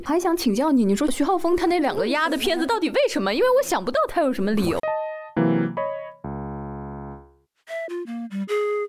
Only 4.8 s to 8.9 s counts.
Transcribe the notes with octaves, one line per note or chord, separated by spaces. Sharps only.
D#5 A5
C3 E3 F#3 A#3
C#5 D#5 B5
C#2
E5
F4
A#3
G3
G#4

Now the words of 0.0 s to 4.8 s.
还想请教你，你说徐浩峰他那两个压。的片子到底为什么？因为我想不到他有什么理由。